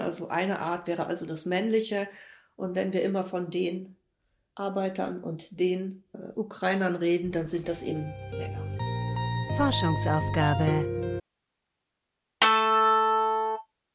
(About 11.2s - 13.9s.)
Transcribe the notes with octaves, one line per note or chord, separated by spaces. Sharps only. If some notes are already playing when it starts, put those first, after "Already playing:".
A3 A4 E6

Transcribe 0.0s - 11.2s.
Also eine Art wäre also das Männliche. Und wenn wir immer von den Arbeitern und den äh, Ukrainern reden, dann sind das eben Männer. Forschungsaufgabe.